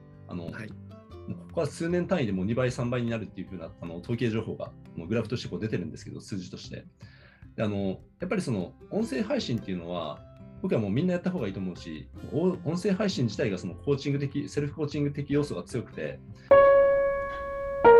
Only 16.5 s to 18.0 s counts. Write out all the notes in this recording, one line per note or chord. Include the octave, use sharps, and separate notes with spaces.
C#5
A#4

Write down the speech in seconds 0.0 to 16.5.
あの、はい、こ こは数年単位でも2倍、3倍になるっていうふうなあの統計情報がもうグラフとしてこう出てるんですけど、数字として。であのやっぱりその音声配信っていうのは、僕はもうみんなやった方がいいと思うし、音声配信自体がそのコーチング的、セルフコーチング的要素が強くて、